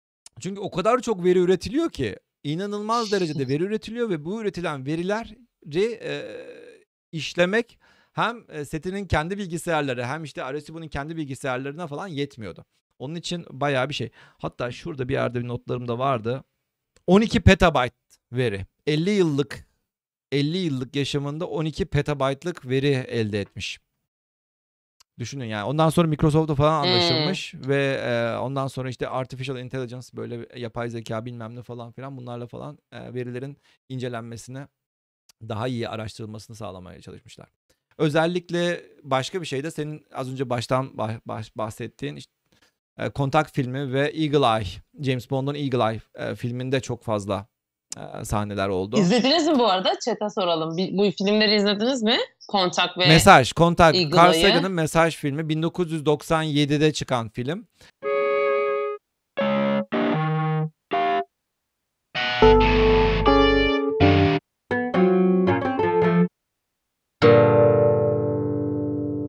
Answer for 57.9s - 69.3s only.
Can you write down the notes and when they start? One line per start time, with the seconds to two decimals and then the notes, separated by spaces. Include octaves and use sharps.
58.05 G#4 C#5
59.38 G#3 C#5
59.93 A#3 D4 G4 D#5
60.13 D#3
60.93 G4 F5
62.15 D#5 F#5
62.42 G1 B3 A4
62.61 E2 A2
63.26 C#4 G#4 D5 D6
64.01 F#2 D#3 G3 D4 G4 F5
64.71 B3
64.94 F#3 C4 F4
65.47 A#2 C#4 F4
65.61 C4 C#4
65.79 F3 A4
66.02 F3 A3
67.22 G2 A#2 D3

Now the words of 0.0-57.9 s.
Çünkü o kadar çok veri üretiliyor ki inanılmaz derecede veri üretiliyor ve bu üretilen verileri e, işlemek hem e, SETI'nin kendi bilgisayarları hem işte Arecibo'nun kendi bilgisayarlarına falan yetmiyordu. Onun için bayağı bir şey. Hatta şurada bir yerde bir notlarımda vardı. 12 petabyte veri. 50 yıllık 50 yıllık yaşamında 12 petabaytlık veri elde etmiş. Düşünün yani. Ondan sonra Microsoft'la falan Hmm. anlaşılmış ve e, ondan sonra işte artificial intelligence böyle yapay zeka bilmem ne falan filan bunlarla falan e, verilerin incelenmesine daha iyi araştırılmasını sağlamaya çalışmışlar. Özellikle başka bir şey de senin az önce baştan bah- baş- bahsettiğin işte, Kontak filmi ve Eagle Eye, James Bond'un Eagle Eye e, filminde çok fazla sahneler oldu. İzlediniz mi bu arada? Chat'e soralım. Bu filmleri izlediniz mi? Kontak ve Mesaj, Kontak, Carl. Sagan'ın Mesaj filmi 1997'de çıkan film.